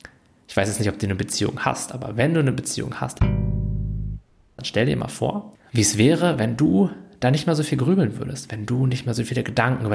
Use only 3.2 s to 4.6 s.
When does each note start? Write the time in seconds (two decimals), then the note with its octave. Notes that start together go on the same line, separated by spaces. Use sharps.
3.21 G#1 B2 G3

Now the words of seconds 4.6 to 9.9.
dann stell dir mal vor, wie es wäre, wenn du da nicht mehr so viel grübeln würdest, wenn du nicht mehr so viele Gedanken über